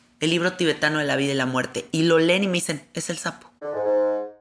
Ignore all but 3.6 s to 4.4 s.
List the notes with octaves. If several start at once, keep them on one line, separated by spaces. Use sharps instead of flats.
D3
G#2
G#2